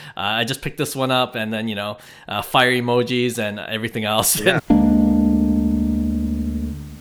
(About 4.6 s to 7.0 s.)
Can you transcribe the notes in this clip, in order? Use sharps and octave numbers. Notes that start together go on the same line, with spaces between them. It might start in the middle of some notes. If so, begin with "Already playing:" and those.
D2 G#3 A#3 D4